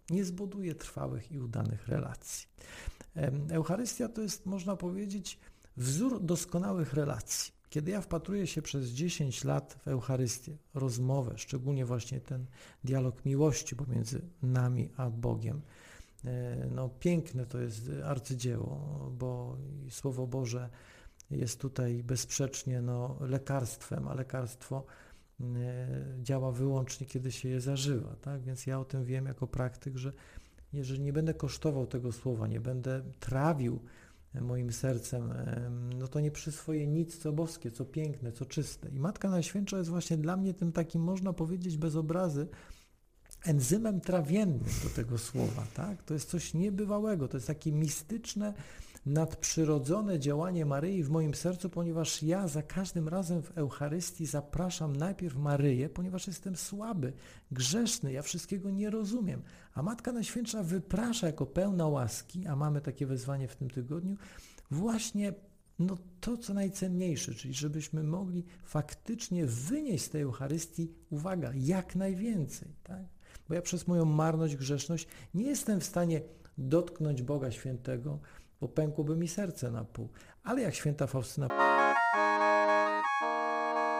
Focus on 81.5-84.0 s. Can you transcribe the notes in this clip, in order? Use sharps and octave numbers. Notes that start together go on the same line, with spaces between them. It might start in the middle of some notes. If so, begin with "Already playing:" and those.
Already playing: G#3 C#4 F4
A#5 D#6
G#5 C#6
F5 A#5
G#3 D#4 G#5 C#6
G#5 C#6
G#5 C#6
A#5 D#6
G#5 C#6
A#3 D#4
G#5 C#6